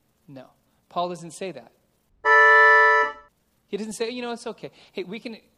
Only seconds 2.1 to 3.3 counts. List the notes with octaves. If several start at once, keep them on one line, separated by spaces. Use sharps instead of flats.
A4 D5 B5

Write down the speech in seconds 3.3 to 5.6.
He doesn't say, you know, it's okay. Hey, we can,